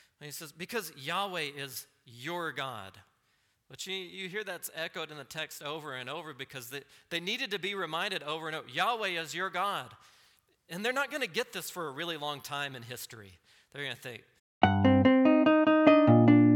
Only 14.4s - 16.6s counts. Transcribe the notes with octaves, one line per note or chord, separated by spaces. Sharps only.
G2 F#5
C4
C4
D#4
D#4
D#4
D4 D#5
A#2
D4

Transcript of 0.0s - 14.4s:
And he says, Because Yahweh is your God. But you, you hear that's echoed in the text over and over because they, they needed to be reminded over and over Yahweh is your God. And they're not going to get this for a really long time in history. They're going to think,